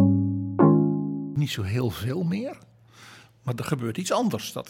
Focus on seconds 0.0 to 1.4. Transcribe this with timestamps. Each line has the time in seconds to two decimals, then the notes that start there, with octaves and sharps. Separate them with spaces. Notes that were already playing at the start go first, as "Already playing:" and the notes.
Already playing: G#2 G3 C#4
0.59 D#3 G#3 C#4 F4